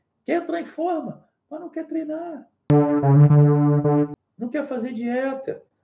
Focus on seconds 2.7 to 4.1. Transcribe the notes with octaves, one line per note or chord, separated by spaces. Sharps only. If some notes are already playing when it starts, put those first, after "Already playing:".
Already playing: D3
C#3
D3
D3
D3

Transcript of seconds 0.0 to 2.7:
Quer entrar em forma, mas não quer treinar.